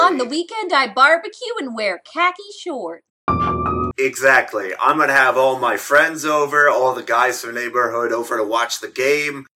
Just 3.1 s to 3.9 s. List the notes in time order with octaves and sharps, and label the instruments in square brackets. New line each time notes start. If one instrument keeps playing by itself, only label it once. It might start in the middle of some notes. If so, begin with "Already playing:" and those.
[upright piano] E1 E2 B2 F#3 [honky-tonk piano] D6
[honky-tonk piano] D6
D#6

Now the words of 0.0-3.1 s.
On the weekend, I barbecue and wear khaki shorts.